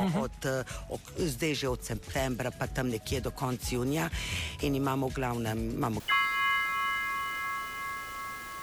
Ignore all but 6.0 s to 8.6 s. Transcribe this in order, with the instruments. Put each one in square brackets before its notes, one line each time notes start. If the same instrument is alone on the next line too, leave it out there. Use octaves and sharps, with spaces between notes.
[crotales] C#6 E6 G#6 C7 F#7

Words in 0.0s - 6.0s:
uh mhm. -huh. od, eh, od, zdaj že od septembra, pa tam nekje do konca junija in imamo v glavnem, imamo